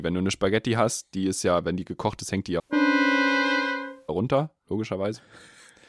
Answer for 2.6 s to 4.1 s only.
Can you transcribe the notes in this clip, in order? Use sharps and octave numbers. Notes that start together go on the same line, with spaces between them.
C#4 D4 B4 C5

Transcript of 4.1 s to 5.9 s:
runter, logischerweise.